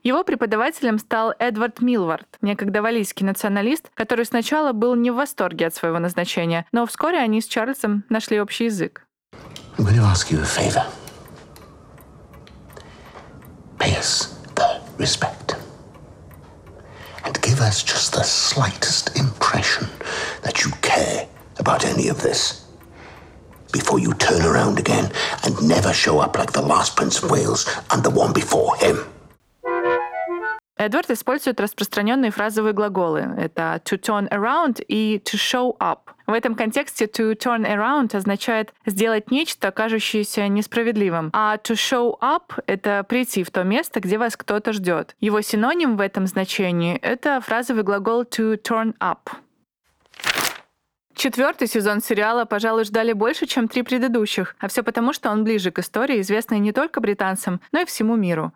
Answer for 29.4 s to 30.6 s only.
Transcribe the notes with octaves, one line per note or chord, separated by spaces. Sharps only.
F4 G4 B4
F4 B4 D5
G#5
E5 F#5
F4
A4 F#6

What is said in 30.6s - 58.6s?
Эдвард использует распространенные фразовые глаголы. Это to turn around и to show up. В этом контексте to turn around означает сделать нечто, кажущееся несправедливым, а to show up— это прийти в то место, где вас кто-то ждет. Его синоним в этом значении— это фразовый глагол to turn up. Четвертый сезон сериала, пожалуй, ждали больше, чем три предыдущих, а все потому, что он ближе к истории, известной не только британцам, но и всему миру.